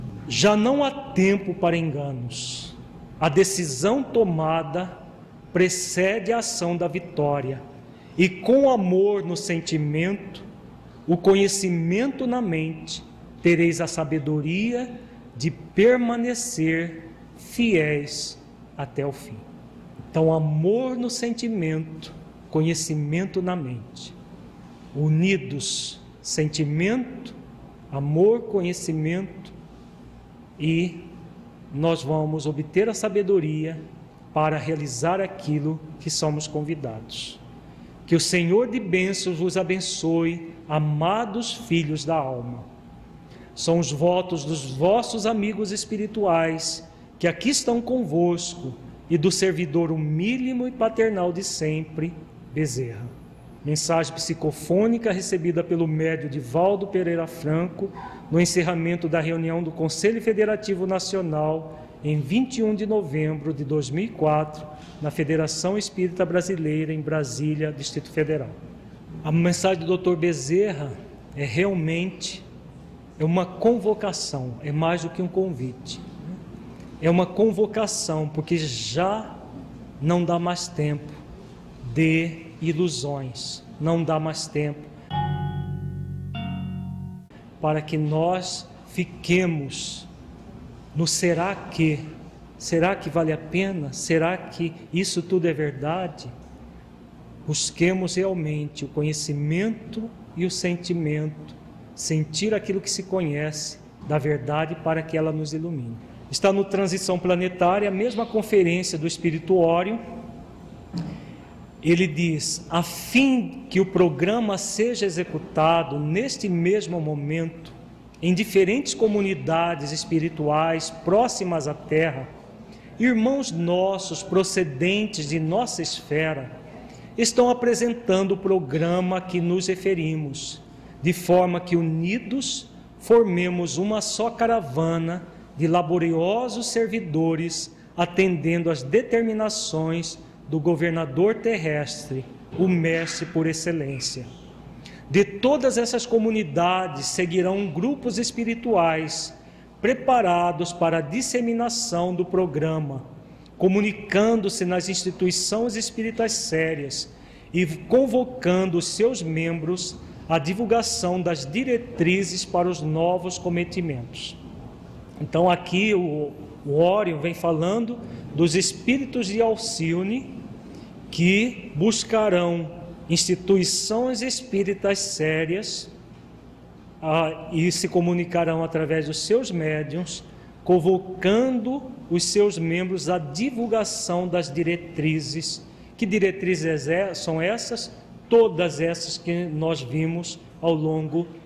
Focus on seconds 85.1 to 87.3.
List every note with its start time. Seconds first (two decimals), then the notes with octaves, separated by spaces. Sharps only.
85.11 F#1 D3 F3 F#4 G5 G#5
86.35 D2 F#3 A3 C#4 F5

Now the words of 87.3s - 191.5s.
para que nós fiquemos no será que? Será que vale a pena? Será que isso tudo é verdade? Busquemos realmente o conhecimento e o sentimento, sentir aquilo que se conhece da verdade para que ela nos ilumine. Está no Transição Planetária, a mesma conferência do Espírito Ório, ele diz: a fim que o programa seja executado neste mesmo momento, em diferentes comunidades espirituais próximas à Terra, irmãos nossos procedentes de nossa esfera estão apresentando o programa que nos referimos, de forma que unidos formemos uma só caravana de laboriosos servidores atendendo às determinações do governador terrestre, o mestre por excelência. De todas essas comunidades seguirão grupos espirituais preparados para a disseminação do programa, comunicando-se nas instituições espirituais sérias e convocando seus membros à divulgação das diretrizes para os novos cometimentos. Então aqui o, o vem falando dos espíritos de Alcione que buscarão instituições espíritas sérias ah, e se comunicarão através dos seus médiums, convocando os seus membros à divulgação das diretrizes. Que diretrizes é, são essas? Todas essas que nós vimos ao longo